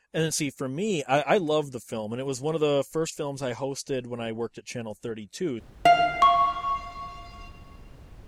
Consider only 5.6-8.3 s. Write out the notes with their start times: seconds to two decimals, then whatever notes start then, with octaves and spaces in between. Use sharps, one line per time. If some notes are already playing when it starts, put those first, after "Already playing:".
5.85 F5
6.22 C#6